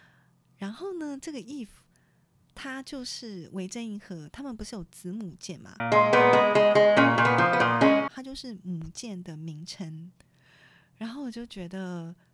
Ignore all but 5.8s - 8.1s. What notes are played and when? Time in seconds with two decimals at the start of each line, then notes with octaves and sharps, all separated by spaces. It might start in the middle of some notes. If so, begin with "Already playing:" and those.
Already playing: A#2
5.92 G#3
6.13 A#2 B3
6.33 G#3
6.55 G#3
6.75 G#3
6.96 A#2 C#4
7.18 A#2
7.25 B3
7.38 F3
7.53 B3
7.60 A#2
7.81 G#3 C#4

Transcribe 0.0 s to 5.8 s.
然后呢，这个 Eve 它就是维珍银河，他们不是有子母舰嘛？